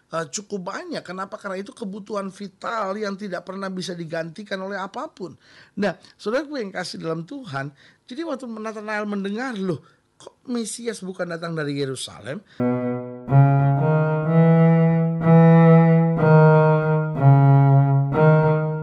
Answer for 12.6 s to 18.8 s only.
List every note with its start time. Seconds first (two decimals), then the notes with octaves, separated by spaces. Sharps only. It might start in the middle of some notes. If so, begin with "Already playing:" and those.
Already playing: B2
13.29 C#3
13.77 D#3
14.26 E3
15.22 E3
16.19 D#3
17.16 C#3
18.13 D#3